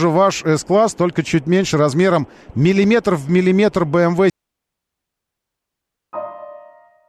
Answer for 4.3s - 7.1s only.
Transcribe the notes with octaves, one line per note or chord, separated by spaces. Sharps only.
D5 D#5 F5 A#5 C6 D#6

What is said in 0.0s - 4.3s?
же ваш S-класс, только чуть меньше размером миллиметр в миллиметр BMW